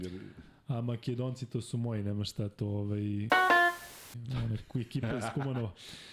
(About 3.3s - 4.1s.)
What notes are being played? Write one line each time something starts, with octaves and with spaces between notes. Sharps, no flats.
F#4
F4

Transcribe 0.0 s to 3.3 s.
Jer... A Makedonci to su moji, nema šta to, ovaj,